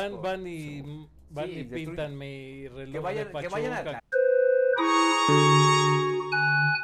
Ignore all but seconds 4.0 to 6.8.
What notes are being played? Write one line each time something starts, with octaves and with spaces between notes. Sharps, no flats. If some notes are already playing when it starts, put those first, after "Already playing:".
B4 C5
E4 G#4 A#5 C#6 D#6
D3 F#4
G#5 F#6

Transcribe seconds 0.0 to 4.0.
Van, van y, van y pintan mi reloj que vayan, de que vayan a Pachuca,